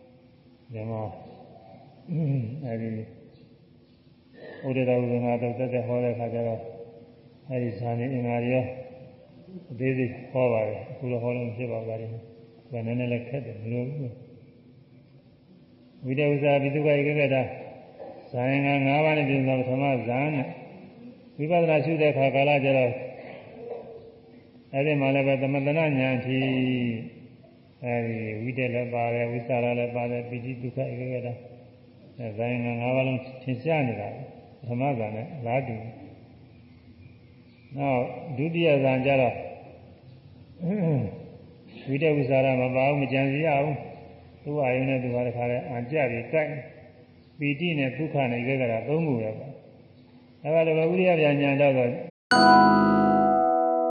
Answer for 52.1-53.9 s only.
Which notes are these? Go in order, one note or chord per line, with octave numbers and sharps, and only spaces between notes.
G#1 B3 E4 F#6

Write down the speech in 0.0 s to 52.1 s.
ဒီမှာအဲဒီဥဒ္ဒရာဝိငါတော့တက်တက်ဟောတဲ့ခါကျတော့အဲဒီဇာနေအင်္ဂါရောအသေးစိတ်ဟောပါတယ်အခုတော့ဟောလို့ဖြစ်ပါပါလိမ့်မယ်နည်းနည်းလည်းခက်တယ်မလို့ဝိတေဝသရာပိဒုက္ခဧကဂတဇာရင်က၅ပါးနဲ့ပြင်သောပထမဇာနဲ့ဝိပဿနာရှုတဲ့အခါကာလကျတော့အဲဒီမှာလည်းပဲသမထနာဉာဏ်ဖြင့်အဲဒီဝိတ္တလည်းပါတယ်ဝိသရာလည်းပါတယ်ပိဋိဒုက္ခဧကဂတအဲဇာယငါ၅ပါးလုံးသင်ရှားနေတာဓမ္မဇာနဲ့အလားတူနောက်ဒုတိယဇာကျတော့ဝိတ္တဝိသရာမပါဘူးမကြံစီရဘူးသူ့အာယုန်နဲ့သူဟာတခါလဲအံကြပြီးကြိုက်ပီတိနဲ့ဒုက္ခနဲ့ဧကဂတသုံးခုပဲပေါ့အဲဒါလိုဝိရိယပြညာတော့